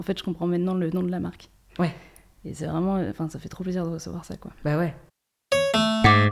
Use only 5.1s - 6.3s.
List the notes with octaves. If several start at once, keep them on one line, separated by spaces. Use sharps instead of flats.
C#5
A3
G#2 F#5 D6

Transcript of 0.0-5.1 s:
fait, je comprends maintenant le nom de la marque. Ouais. Et c'est vraiment, enfin, ça fait trop plaisir de recevoir ça, quoi. Bah ouais,